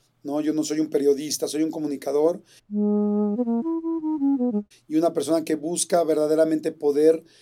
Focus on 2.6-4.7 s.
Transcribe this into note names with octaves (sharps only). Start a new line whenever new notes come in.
G#3
B3
A#3
E4
E4
D#4
C#4
B3
G#3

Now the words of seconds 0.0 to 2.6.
¿no? Yo no soy un periodista, soy un comunicador